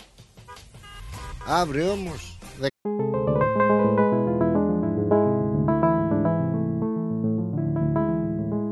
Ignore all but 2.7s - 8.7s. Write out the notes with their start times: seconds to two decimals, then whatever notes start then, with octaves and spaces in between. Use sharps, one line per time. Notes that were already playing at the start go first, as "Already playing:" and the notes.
2.85 G#3 G#4
2.99 C3 A4
3.14 D2 C5
3.27 D2 D5
3.36 B4
3.41 A2 C5
3.56 G#3 C5
3.70 G#3
3.79 A2 B4
3.98 G#3 B4
4.12 B2 E4
4.26 E2 F4
4.41 E2 E4
4.55 G#3 D4
4.69 F3
4.83 G#2 E4
4.97 G#2
5.11 G#3 E4
5.26 C3
5.40 D2
5.54 D2
5.68 A3 E4
5.82 E3 E4
5.97 G#2
6.11 G#2 D4
6.25 E3 E4
6.40 C3
6.54 A3
6.67 C2
6.82 A3
6.96 E3
7.10 A2
7.24 A2
7.38 F3
7.53 D3 E4
7.67 D2
7.76 E4
7.81 D2
7.96 G#3 E4
8.09 E3
8.23 A2
8.38 A2
8.52 G#3